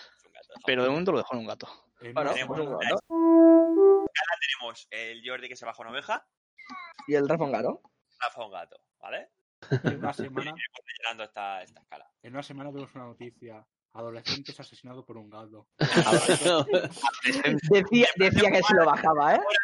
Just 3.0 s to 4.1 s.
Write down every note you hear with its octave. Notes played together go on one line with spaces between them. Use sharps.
E4
G4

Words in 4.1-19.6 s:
escala tenemos el Jordi que se baja una oveja, y el Rafa un gato. Rafa un gato, ¿vale? en una semana, esta, esta escala. en una semana vemos una noticia. Adolescentes asesinados por un gato. Decía, decía que se lo bajaba, ¿eh?